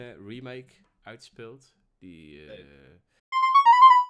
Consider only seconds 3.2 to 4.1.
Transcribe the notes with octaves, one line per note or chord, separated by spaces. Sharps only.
C6
C6
C#6
A#5
B5
C6
B5